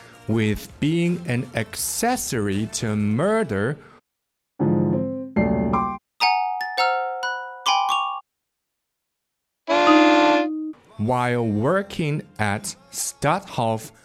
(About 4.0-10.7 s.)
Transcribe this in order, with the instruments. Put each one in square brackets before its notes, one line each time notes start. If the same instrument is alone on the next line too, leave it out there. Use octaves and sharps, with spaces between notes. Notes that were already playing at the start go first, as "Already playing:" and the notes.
[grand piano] G#2 D3 E3 F3 G#3
C4
D#1 B1 C#3 A3 D5 C7
G5 C6 D6
[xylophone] F#5 G#5 A#5 D#6
A6
C5 F#5 A#5 E6 F6
B5 F#6
G5 G#5 B5 C6 D6
C#6 D6 F7
[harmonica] D4 F4
[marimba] D#4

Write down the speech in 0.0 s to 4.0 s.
with being an accessory to murder